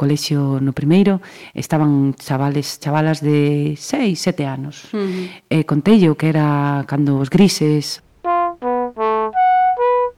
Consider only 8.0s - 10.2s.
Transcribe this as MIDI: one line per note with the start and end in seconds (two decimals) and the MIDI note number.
8.25 8.49 65
8.63 8.85 59
8.99 9.26 57
9.35 9.72 78
9.78 10.06 71